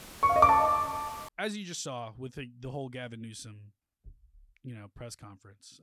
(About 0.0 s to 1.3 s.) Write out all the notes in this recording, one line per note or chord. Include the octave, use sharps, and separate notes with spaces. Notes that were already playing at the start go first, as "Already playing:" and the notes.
C#6
F5
D#5
D6
A5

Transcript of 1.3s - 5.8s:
As you just saw with the, the whole Gavin Newsom, you know, press conference.